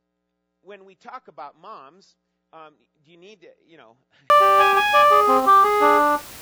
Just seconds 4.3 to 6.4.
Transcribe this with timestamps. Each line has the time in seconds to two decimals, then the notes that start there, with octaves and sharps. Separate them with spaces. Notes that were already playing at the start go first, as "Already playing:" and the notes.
Already playing: D5
4.41 G4
4.59 G#5
4.76 G#5
4.94 D5
5.11 G#4
5.28 C4
5.47 G4
5.63 G#4
5.81 D4